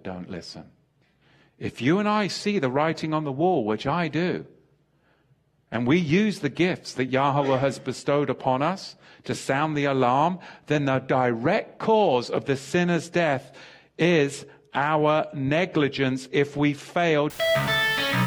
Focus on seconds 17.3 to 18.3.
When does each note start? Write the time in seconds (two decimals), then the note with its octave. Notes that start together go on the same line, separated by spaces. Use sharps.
17.40 E5
17.55 C#2
17.68 A4
17.98 C#4
18.12 B1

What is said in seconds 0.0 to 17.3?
don't listen. If you and I see the writing on the wall, which I do, and we use the gifts that Yahweh has bestowed upon us to sound the alarm, then the direct cause of the sinner's death is our negligence if we fail